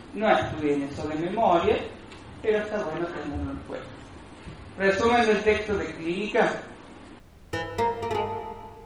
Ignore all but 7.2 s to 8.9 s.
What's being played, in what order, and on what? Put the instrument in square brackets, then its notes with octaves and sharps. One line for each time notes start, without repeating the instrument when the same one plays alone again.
[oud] E3
A#3
A#3
A3
G#3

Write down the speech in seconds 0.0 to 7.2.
no estudien eso de memoria, pero está bueno tenerlo en cuenta. Resumen del texto de clínica.